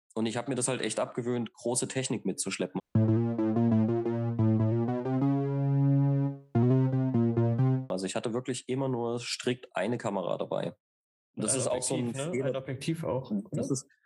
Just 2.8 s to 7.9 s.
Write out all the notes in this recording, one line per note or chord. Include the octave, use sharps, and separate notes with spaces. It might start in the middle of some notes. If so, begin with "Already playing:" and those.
A2
A2
A#2
A2
A#2
A2
A#2
A#2
A2
A2
A#2
B2
C3
C#3
A#2
B2
C3
C3
A#2
A#2
C3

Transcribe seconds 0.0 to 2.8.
Und ich habe mir das halt echt abgewöhnt, große Technik mitzuschleppen.